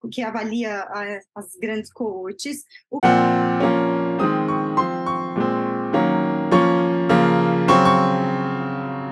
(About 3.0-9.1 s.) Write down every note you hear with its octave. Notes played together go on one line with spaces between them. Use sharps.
A#2 F3 C4 F#5
F3 A#3 C#4
D#3 G#3 C4 D#6
C#6
F3 C4 C6
C#6
A#2 G#3 C4
D#3 F#3 A#3 C#4
F3 A#3 C#4 C#6
C#3 F3 A#3
C#3 F#3 C4 C#6
C#6